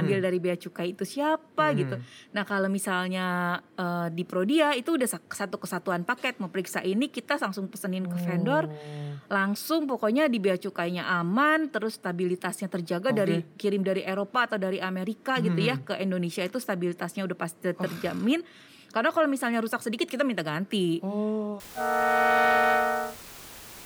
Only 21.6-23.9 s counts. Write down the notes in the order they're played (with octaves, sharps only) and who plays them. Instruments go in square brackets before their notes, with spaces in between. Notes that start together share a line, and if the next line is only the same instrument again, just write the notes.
[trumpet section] A#3 A4 D#5 F#5